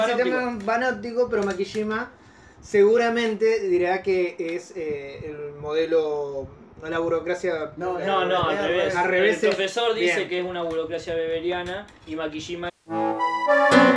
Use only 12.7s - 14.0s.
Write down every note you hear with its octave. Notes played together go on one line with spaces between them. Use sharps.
A2 E3
B5
C#4 D5
F#3 B3 C4